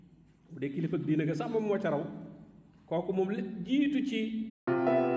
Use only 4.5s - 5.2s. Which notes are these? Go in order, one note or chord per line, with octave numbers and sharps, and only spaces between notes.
C3 F4
B3 E5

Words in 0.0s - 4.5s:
Bu dee kilifa diine ga sax moom moo ca raw kooku moom li jiitu ci